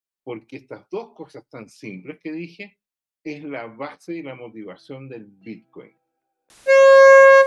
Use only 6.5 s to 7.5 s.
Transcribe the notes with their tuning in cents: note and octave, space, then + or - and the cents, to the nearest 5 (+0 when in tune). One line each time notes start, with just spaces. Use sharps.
C#5 -40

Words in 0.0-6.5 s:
porque estas dos cosas tan simples que dije es la base y la motivación del Bitcoin.